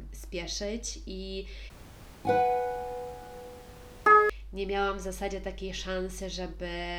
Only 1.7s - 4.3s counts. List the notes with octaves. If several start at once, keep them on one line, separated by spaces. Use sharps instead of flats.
B4 F#5 G#5
G#4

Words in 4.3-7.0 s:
nie miałam w zasadzie takiej szansy, żeby